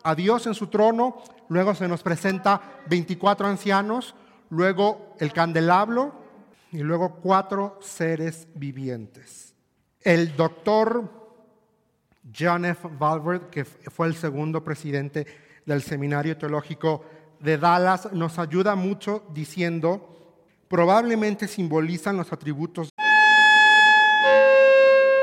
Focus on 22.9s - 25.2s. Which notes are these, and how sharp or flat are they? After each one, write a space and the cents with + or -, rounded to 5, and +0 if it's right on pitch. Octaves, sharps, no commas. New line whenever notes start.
G#5 +45
C5 +45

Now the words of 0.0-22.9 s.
a Dios en su trono, luego se nos presenta 24 ancianos, luego el candelabro y luego cuatro seres vivientes. El doctor John F. Valverde, que fue el segundo presidente del Seminario Teológico de Dallas, nos ayuda mucho diciendo, probablemente simbolizan los atributos